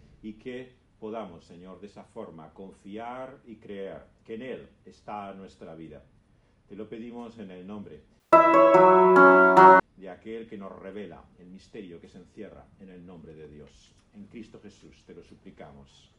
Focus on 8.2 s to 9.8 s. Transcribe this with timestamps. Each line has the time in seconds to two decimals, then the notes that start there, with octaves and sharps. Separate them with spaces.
8.32 E4 E5
8.54 C#5
8.74 F#3
9.16 C#4
9.57 F#3